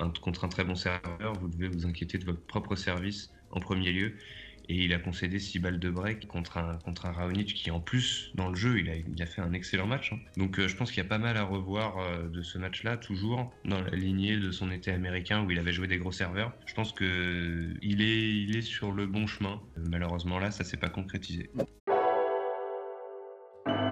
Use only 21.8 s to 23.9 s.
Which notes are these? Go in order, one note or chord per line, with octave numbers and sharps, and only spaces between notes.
G4 A4 B4 C#5 E5 F#5
G#1 E5 F#7